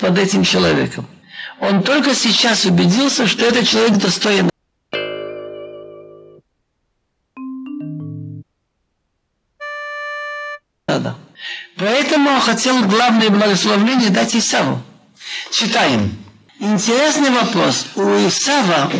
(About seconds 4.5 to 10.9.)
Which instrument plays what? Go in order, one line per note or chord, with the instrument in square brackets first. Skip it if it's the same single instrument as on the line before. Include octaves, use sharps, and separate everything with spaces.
[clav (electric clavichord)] G#1 C5 [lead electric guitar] D5
[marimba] C4
D4
D#3
A2
[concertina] D5